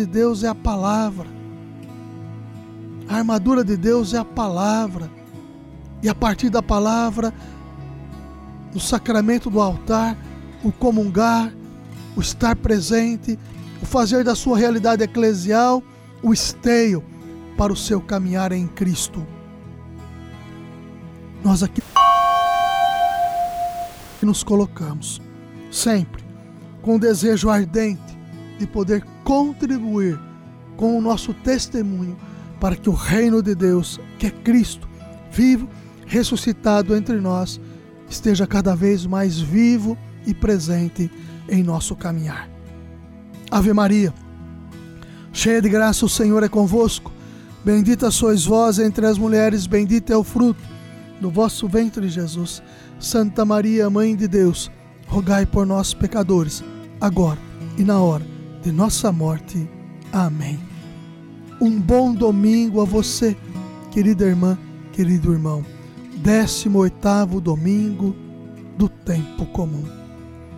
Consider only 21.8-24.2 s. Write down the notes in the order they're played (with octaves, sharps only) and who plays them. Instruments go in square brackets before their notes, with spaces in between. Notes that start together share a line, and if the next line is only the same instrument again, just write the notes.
[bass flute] F5 [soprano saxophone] G5 [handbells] C#6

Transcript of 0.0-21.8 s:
Deus é a palavra. A armadura de Deus é a palavra. E a partir da palavra, no sacramento do altar, o comungar, o estar presente, o fazer da sua realidade eclesial o esteio para o seu caminhar em Cristo. Nós aqui